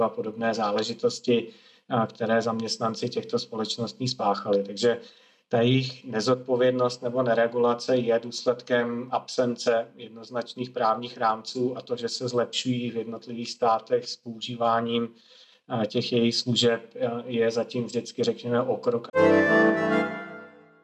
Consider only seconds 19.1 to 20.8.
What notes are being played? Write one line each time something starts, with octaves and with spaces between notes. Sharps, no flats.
G2 E3 A3 C5
E5
D5
G2 E3 A3
G2 E3 A3 E5
F5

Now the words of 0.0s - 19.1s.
a podobné záležitosti, a které zaměstnanci těchto společností spáchali. Takže ta jejich nezodpovědnost nebo neregulace je důsledkem absence jednoznačných právních rámců a to, že se zlepšují v jednotlivých státech s používáním eh, těch jejich služeb, eh, je zatím vždycky, řekněme, o krok